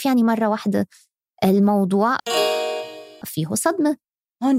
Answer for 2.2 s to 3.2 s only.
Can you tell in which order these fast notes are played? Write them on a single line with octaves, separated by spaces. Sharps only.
A#3 F#4 D#4 G#4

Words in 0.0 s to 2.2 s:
يعني مرة واحدة الموضوع